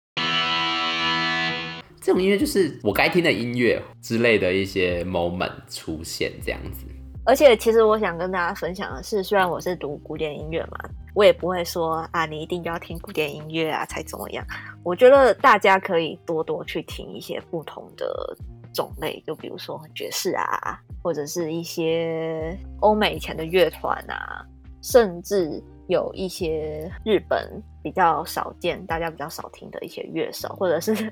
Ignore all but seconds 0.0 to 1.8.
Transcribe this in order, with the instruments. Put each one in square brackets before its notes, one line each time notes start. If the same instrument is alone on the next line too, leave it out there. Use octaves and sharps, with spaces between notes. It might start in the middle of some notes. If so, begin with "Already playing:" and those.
[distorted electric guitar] E3 B3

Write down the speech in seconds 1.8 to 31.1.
这种音乐就是我该听的音乐之类的一些 moment 出现这样子，而且其实我想跟大家分享的是，虽然我是读古典音乐嘛，我也不会说啊，你一定要听古典音乐啊才怎么样。我觉得大家可以多多去听一些不同的种类，就比如说爵士啊，或者是一些欧美以前的乐团啊，甚至。有一些日本比较少见、大家比较少听的一些乐手，或者是